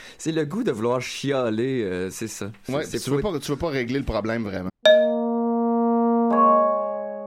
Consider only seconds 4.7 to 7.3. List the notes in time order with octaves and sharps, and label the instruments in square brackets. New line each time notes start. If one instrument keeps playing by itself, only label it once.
[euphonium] A#3 [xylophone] D#5
[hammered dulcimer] G#3 C#5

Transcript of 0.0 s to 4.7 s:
c'est le goût de vouloir chialer, euh, c'est ça. Ouais, c'est tu veux pas, tu veux pas régler le problème vraiment.